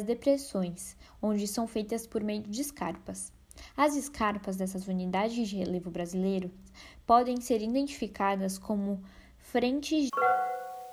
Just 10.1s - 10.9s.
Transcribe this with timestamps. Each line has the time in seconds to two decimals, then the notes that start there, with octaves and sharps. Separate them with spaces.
10.13 C#6
10.17 B4
10.22 F#5
10.26 C5
10.30 F5